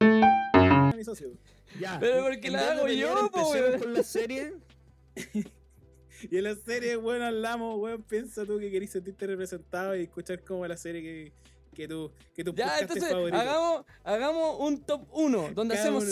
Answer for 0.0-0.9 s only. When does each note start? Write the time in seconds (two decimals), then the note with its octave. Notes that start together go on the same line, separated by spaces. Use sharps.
0.01 A3
0.22 G5
0.54 F#2
0.70 C#3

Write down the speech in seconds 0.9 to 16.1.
a mi socio. Ya. Pero porque la hago yo, po, weón. con la serie. y en la serie, weón, hablamos, weón, piensa tú que querés sentirte representado y escuchar como la serie que, que tú, que tu Ya, podcast entonces, favorito. hagamos, hagamos un top 1, donde Cada hacemos uno.